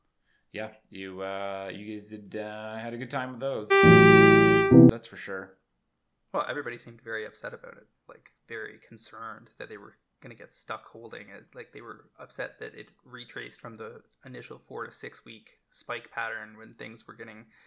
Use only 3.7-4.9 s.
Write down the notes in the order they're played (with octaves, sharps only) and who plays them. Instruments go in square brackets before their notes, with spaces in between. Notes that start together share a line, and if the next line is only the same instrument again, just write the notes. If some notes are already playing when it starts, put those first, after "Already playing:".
Already playing: [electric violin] G4
[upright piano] A1 A2 F#3
C3 E3 B3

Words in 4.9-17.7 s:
That's for sure. Well, everybody seemed very upset about it, like very concerned that they were going to get stuck holding it. Like they were upset that it retraced from the initial four to six week spike pattern when things were getting